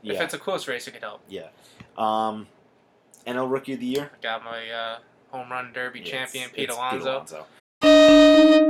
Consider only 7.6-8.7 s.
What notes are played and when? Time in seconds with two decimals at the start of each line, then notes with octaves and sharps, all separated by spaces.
7.83 D4 D#5
8.08 D4
8.34 D#4